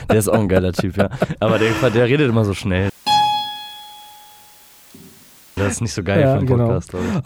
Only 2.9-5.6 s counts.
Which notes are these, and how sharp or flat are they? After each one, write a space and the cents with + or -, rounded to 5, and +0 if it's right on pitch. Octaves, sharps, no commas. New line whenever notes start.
G#5 +15